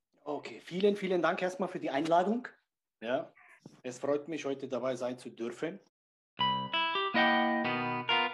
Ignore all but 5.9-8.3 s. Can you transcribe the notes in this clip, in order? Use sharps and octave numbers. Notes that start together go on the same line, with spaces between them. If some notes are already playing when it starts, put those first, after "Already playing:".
C2 B5
E4
G4
A#3 E4 D#5 F#5 G5
B2 D#3 B3
B3 F4 A#4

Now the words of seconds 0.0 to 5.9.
okay. Vielen, vielen Dank erstmal für die Einladung. Ja. Es freut mich, heute dabei sein zu dürfen.